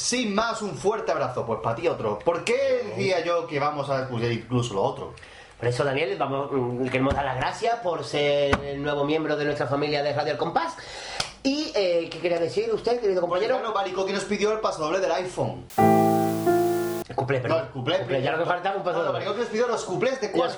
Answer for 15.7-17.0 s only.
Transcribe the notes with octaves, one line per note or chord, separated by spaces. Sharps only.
A2 E3 G4
F4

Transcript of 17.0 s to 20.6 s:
El cuplé, No, perdón. el cuplé. Cuplé, ya lo que faltaba un pasodoble. No, Barico que nos pidió los cuplés de Los cuartos.